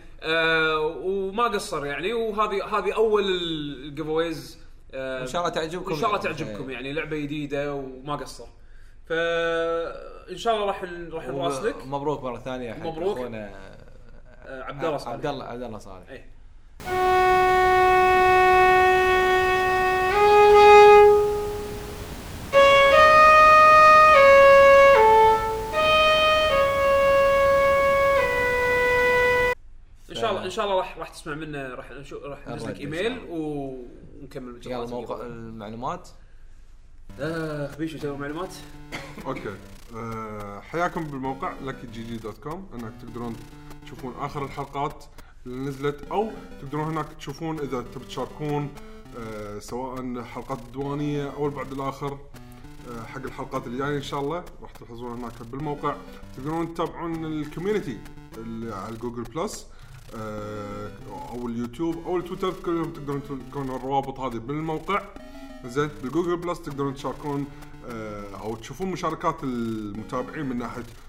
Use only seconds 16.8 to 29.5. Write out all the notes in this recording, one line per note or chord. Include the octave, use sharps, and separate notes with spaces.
F#4
G#4
G#4
C#5
D#5
C#5
A4
D#5
C#5
B4